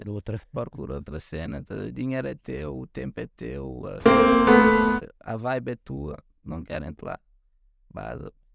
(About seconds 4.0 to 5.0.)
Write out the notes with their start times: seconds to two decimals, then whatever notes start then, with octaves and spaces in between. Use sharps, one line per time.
4.06 A#3 C4
4.47 A3 B3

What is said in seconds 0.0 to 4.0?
Procura outra. procura outra cena, tá? o dinheiro é teu, o tempo é teu,